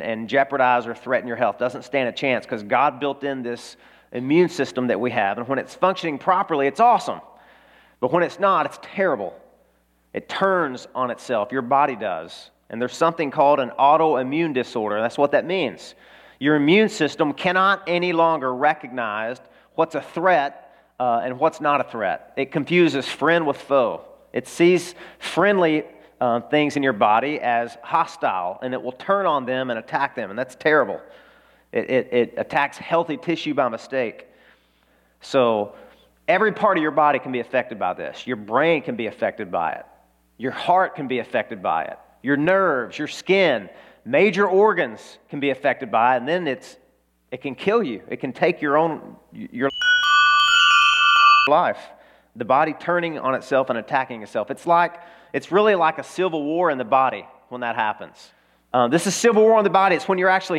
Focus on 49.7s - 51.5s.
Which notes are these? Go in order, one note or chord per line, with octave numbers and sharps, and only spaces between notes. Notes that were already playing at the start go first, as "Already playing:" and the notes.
Already playing: F#7
F#6
D6 G7
D6
G7
F6 F#7
E7
F7
F6 D#7
E7
D6
D6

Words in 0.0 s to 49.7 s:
and jeopardize or threaten your health doesn't stand a chance because God built in this immune system that we have. And when it's functioning properly, it's awesome. But when it's not, it's terrible. It turns on itself. Your body does. And there's something called an autoimmune disorder. That's what that means. Your immune system cannot any longer recognize what's a threat uh, and what's not a threat. It confuses friend with foe. It sees friendly uh, things in your body as hostile, and it will turn on them and attack them, and that's terrible. It, it, it attacks healthy tissue by mistake. So, every part of your body can be affected by this. Your brain can be affected by it, your heart can be affected by it, your nerves, your skin, major organs can be affected by it, and then it's, it can kill you. It can take your own your